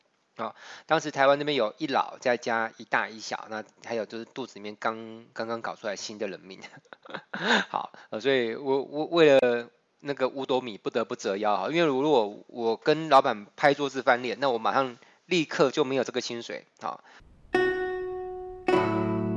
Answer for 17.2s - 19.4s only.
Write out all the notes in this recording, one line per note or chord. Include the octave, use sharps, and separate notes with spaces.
F#4
F#4
A2 F#3 E4